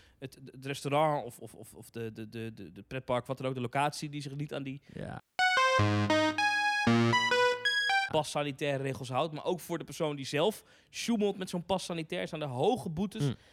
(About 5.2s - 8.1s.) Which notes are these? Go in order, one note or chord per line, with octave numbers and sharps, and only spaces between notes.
F#5
C5
G#2
D#4
G#5
A#2
B5
B4
G#6
G5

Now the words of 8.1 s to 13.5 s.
pas sanitaire regels houdt. Maar ook voor de persoon die zelf sjoemelt met zo'n pas sanitair zijn er hoge boetes Hm.